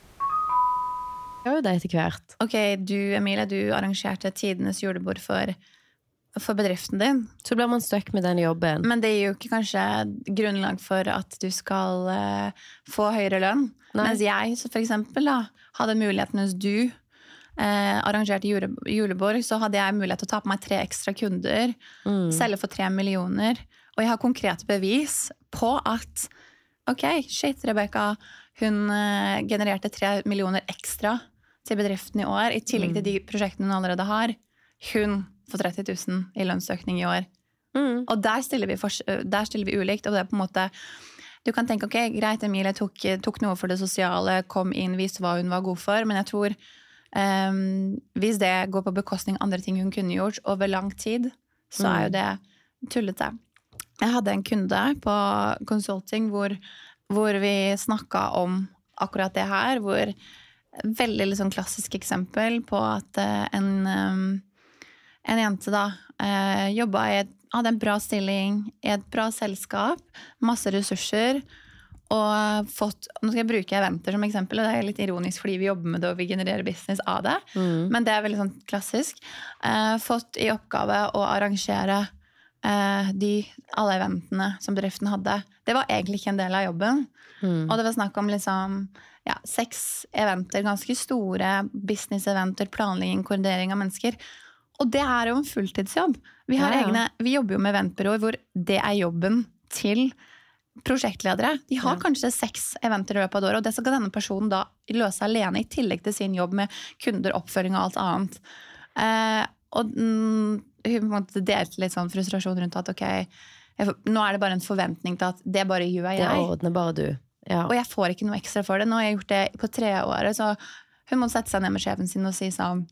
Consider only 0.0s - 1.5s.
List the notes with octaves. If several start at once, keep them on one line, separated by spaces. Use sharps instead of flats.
C#6
D#6
B5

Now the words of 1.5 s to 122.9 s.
gjør jo det etter hvert. ok, du Emilie, du arrangerte tidenes julebord for, for bedriften din. Så blir man stuck med den jobben. Men det gir jo ikke kanskje grunnlag for at du skal uh, få høyere lønn. Nei. Mens jeg så for eksempel, da, hadde muligheten hos du eh, arrangerte jule, juleborg, så hadde jeg mulighet til å ta på meg tre ekstra kunder, selge for tre millioner. Og jeg har konkrete bevis på at ok, shit, Rebekka, hun eh, genererte tre millioner ekstra til bedriften i år, i tillegg til de prosjektene hun allerede har. Hun får 30 000 i lønnsøkning i år. Og der stiller, vi for, der stiller vi ulikt. og det er på en måte du kan tenke ok, greit, Emilie tok, tok noe for det sosiale, kom inn, viste hva hun var god for, men jeg tror ehm, hvis det går på bekostning av andre ting hun kunne gjort over lang tid, så er jo det tullete. Jeg hadde en kunde på consulting hvor, hvor vi snakka om akkurat det her, hvor veldig liksom klassisk eksempel på at eh, en ehm, en jente da eh, jobba i et, hadde en bra stilling i et bra selskap, masse ressurser, og fått Nå skal jeg bruke eventer som eksempel, og det er litt ironisk fordi vi jobber med det og vi genererer business av det, men det er veldig sånn klassisk. Eh, fått i oppgave å arrangere eh, de, alle eventene som bedriften hadde. Det var egentlig ikke en del av jobben. Og det var snakk om liksom, ja, seks eventer, ganske store business-eventer, planlegging, koordinering av mennesker. Og det er jo en fulltidsjobb. Vi, har Ja, ja. egne, vi jobber jo med eventbyråer hvor det er jobben til prosjektledere. De har Ja. kanskje seks eventer i løpet av året, og det skal denne personen da løse alene, i tillegg til sin jobb med kunder, oppfølging og alt annet. Eh, og mm, hun måtte delte litt sånn frustrasjon rundt at ok, jeg, nå er det bare en forventning til at det bare gjør jeg. Det ordner bare du. Ja. Og jeg får ikke noe ekstra for det. Nå har jeg gjort det på tre året, så hun må sette seg ned med sjefen sin og si sånn.